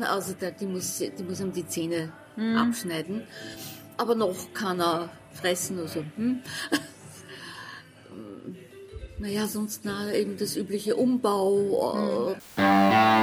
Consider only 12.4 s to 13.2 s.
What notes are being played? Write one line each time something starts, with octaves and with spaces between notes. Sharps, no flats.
G2
A2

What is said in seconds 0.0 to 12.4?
Also der, die, muss, die muss ihm die Zähne mhm. abschneiden. Aber noch kann er fressen. Also, hm. Naja, sonst na, eben das übliche Umbau, äh, mhm.